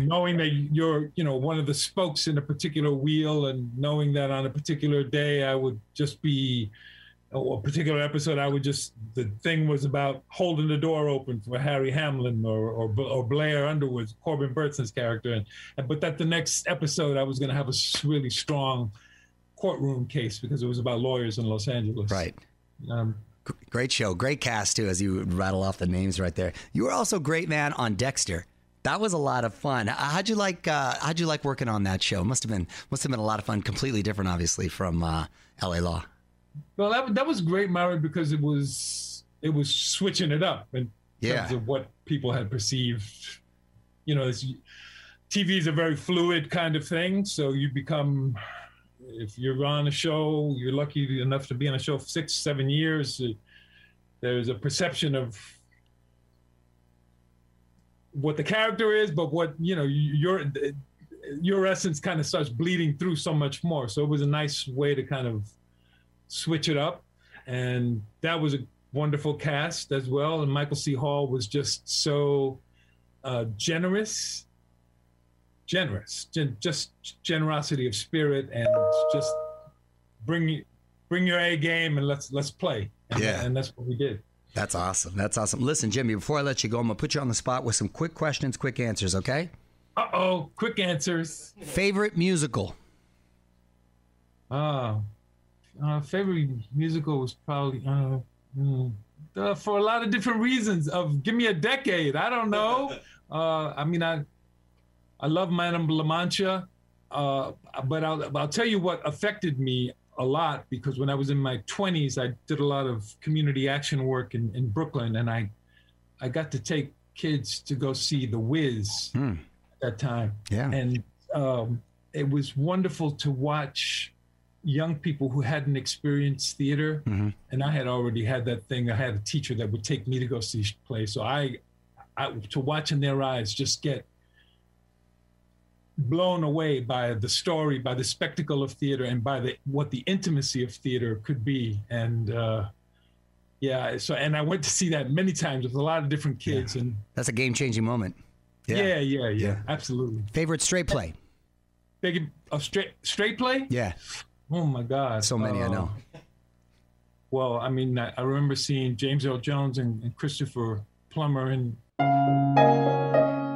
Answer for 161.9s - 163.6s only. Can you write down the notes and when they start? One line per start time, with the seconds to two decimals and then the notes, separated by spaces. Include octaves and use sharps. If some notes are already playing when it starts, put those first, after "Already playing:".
161.99 C#3 F5
162.27 C#3
162.56 A#3 D#5 G#5
162.86 C#4
163.14 C#4 D#5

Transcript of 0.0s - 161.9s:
Knowing that you're you know one of the spokes in a particular wheel, and knowing that on a particular day I would just be a particular episode, I would just the thing was about holding the door open for Harry Hamlin or or, or Blair Underwood, Corbin Bernsen's character, and, and but that the next episode I was going to have a really strong courtroom case because it was about lawyers in Los Angeles. Right. Um, Great show, great cast too. As you rattle off the names right there, you were also great man on Dexter. That was a lot of fun. How'd you like? Uh, how'd you like working on that show? Must have been must have been a lot of fun. Completely different, obviously, from uh, L.A. Law. Well, that that was great, Mary, because it was it was switching it up in Yeah. terms of what people had perceived. You know, this, TV is a very fluid kind of thing, so you become if you're on a show, you're lucky enough to be on a show for six, seven years. There's a perception of what the character is, but what you know, your your essence kind of starts bleeding through so much more. So it was a nice way to kind of switch it up, and that was a wonderful cast as well. And Michael C. Hall was just so uh, generous generous, gen- just generosity of spirit, and just bring bring your A game and let's let's play. And, Yeah. and that's what we did. That's awesome. That's awesome. Listen, Jimmy, before I let you go, I'm gonna put you on the spot with some quick questions, quick answers. Okay? Uh oh, quick answers. Favorite musical? Uh, uh, favorite musical was probably uh, mm, uh, for a lot of different reasons. Of give me a decade. I don't know. Uh, I mean, I I love Man of La Mancha, uh, but I'll, I'll tell you what affected me a lot because when I was in my 20s, I did a lot of community action work in, in Brooklyn, and I I got to take kids to go see The Wiz at that time Yeah. and um, it was wonderful to watch young people who hadn't experienced theater, and I had already had that thing. I had a teacher that would take me to go see plays, so I, I to watch in their eyes just get blown away by the story, by the spectacle of theater, and by the what the intimacy of theater could be. And uh, yeah, so and I went to see that many times with a lot of different kids, and That's a game changing moment. yeah, yeah, yeah, Yeah. absolutely. Favorite straight play? Big a straight straight play. Yeah. Oh my God, So many, I Uh, know. Well, I mean, I, I remember seeing James Earl Jones and, and Christopher Plummer in